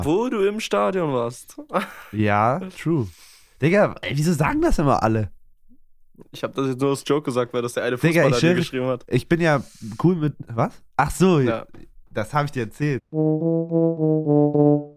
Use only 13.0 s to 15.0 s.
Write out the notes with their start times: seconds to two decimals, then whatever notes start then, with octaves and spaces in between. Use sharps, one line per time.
13.14 D#3
13.41 E3
13.70 E3
13.98 D#3
14.26 D3
14.54 D3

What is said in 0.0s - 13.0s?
Obwohl du im Stadion warst. Ja, true. Digga, ey, wieso sagen das immer alle? Ich habe das jetzt nur als Joke gesagt, weil das der eine Digga, ich Fußballer dir geschrieben hat. Ich bin ja cool mit. Was? Ach so, Ja. das habe ich dir erzählt.